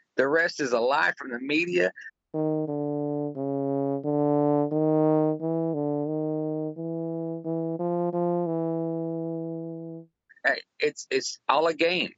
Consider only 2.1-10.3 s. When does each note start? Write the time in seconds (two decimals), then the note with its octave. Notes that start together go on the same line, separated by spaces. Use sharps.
2.34 D#3
2.68 D3
3.36 C#3
4.05 D3
4.72 D#3
5.41 E3
5.74 D3
6.08 D#3
6.77 E3
7.45 E3
7.79 F3
8.13 F3
8.47 E3